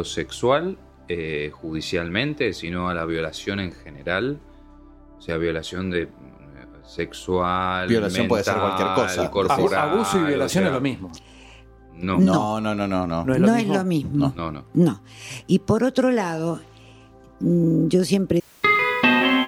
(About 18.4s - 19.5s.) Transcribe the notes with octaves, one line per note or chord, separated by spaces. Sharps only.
G#4
B4
B3 F#4 C5 D#5 A5
C4 C#5 C6